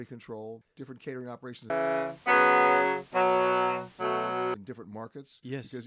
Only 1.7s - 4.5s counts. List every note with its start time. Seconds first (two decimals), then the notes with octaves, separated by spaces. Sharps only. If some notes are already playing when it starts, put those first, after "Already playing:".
Already playing: C#3 E3
2.27 C#3 F#3 B3
3.13 B2 F#3
4.00 B2 F#3 A3